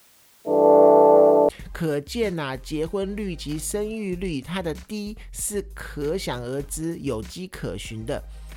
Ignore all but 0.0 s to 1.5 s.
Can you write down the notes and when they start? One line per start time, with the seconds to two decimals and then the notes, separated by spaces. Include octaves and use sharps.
0.46 G2 E3 A3 D4 A4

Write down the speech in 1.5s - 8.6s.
可见呐，结婚率及生育率它的低是可想而知、有迹可循的。